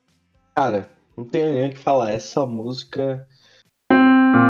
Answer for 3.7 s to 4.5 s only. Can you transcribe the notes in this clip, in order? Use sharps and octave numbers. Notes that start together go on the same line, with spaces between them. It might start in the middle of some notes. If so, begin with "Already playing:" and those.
C4
A#2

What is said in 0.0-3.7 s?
Cara, não tenho nem o que falar. Essa música,